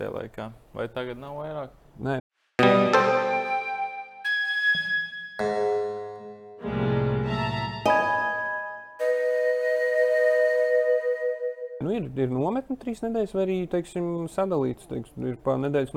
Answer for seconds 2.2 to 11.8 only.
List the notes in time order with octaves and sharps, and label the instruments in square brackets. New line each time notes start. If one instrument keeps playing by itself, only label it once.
[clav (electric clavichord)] B2 G3 [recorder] D#6
[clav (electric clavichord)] A4 C5 [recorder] G5
[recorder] G#6
[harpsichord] G#2
[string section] C2 A2 F3 G3 G#3 A#3
A2 F#3 E5 A5 A#5
[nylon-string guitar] D#5 [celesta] G#5 B5 G#6
[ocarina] B4 [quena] D#5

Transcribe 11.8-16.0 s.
nu ir, ir nometne trīs nedēļas, vai arī teiksim, sadalīts. Teiksim, ir pa nedēļas